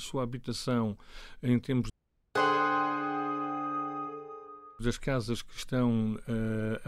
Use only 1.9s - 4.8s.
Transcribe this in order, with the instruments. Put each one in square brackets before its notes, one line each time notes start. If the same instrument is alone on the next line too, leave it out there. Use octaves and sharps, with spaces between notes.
[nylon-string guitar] D3 [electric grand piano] G#4 C5 G5 [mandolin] F#5 C6 [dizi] D#6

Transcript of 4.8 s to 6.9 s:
das casas que estão uh,